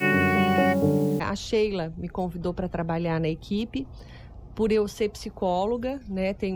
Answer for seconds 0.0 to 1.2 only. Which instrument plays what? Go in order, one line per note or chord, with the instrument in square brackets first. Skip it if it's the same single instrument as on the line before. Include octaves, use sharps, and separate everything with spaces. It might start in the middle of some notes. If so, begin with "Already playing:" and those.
Already playing: [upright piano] D3 G3 C#4 [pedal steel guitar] F#4
[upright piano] F#2
G3
C#4
D3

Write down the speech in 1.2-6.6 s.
a Sheila me convidou para trabalhar na equipe, por eu ser psicóloga, né? Tenho